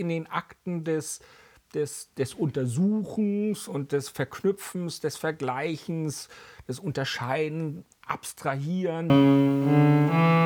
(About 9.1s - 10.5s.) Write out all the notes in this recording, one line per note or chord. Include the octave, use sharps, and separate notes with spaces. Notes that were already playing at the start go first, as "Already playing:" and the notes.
Already playing: C#3
D3
E3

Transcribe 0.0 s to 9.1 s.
in den Akten des, des, des Untersuchens und des Verknüpfens, des Vergleichens, des Unterscheiden, Abstrahieren,